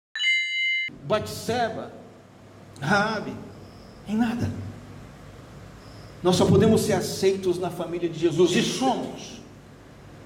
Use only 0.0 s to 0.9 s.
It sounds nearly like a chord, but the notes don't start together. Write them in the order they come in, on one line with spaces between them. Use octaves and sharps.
A6 F#7 C7